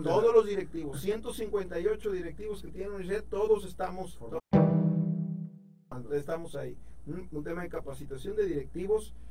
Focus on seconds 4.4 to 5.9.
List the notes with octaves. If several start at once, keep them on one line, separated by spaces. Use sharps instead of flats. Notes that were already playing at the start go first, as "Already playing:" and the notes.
D#3 E3 G3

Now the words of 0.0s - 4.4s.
Todos los directivos, 158 directivos que tienen universidad, todos estamos,